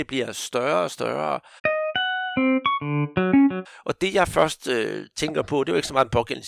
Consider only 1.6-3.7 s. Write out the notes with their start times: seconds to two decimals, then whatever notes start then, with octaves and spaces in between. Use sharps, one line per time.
1.65 D#5
1.96 F#5
2.37 C4
2.66 C#6
2.81 D3
3.17 F#3
3.33 C#4
3.50 F#3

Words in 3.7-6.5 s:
Og det jeg først øh, tænker på, det er jo ikke så meget en pågældende